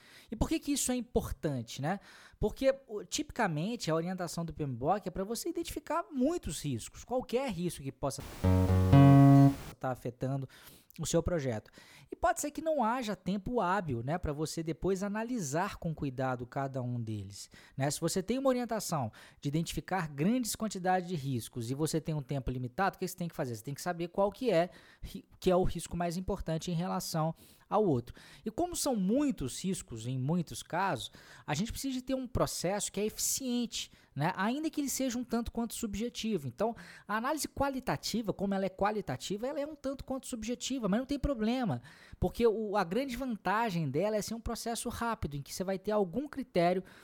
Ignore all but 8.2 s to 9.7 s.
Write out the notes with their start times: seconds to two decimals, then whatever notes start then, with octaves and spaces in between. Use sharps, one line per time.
8.44 F#2
8.69 F#2
8.93 C#3